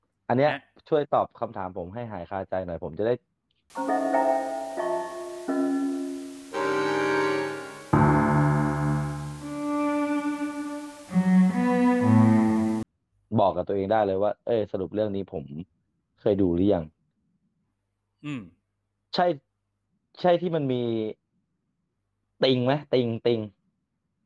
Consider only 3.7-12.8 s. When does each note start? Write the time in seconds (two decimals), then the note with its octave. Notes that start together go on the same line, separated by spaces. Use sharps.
3.75 C#4 C5 A#5 C#6
3.87 D#4 E4 A4 D#5 E5 F#5
4.13 C5 C#5 E5 G5 A#5
4.77 F4 D#5 E5 A5 C#6
5.48 C#4 F4 A#4 D#5
6.54 G#2 D3 C#4 G4 A#4 C#5
7.93 D2
9.44 D4
11.09 F#3
11.53 B3
12.04 A2